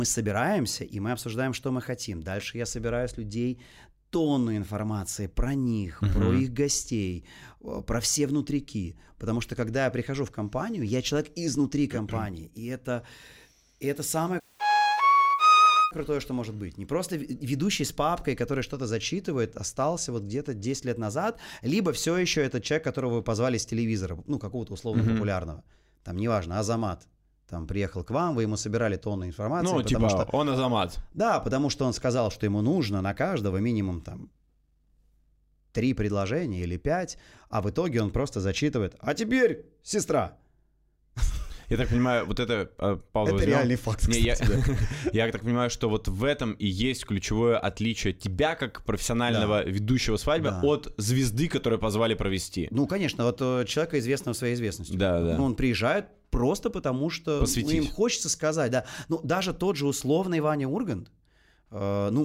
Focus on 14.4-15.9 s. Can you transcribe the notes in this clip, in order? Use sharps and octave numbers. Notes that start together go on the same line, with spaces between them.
G#5
C#6
D#6